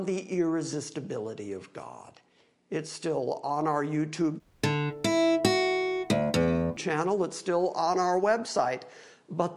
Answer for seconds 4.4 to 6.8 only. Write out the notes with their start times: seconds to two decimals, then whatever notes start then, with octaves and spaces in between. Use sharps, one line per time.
4.63 D3
5.04 E4
5.45 F#4
6.10 D2
6.34 E2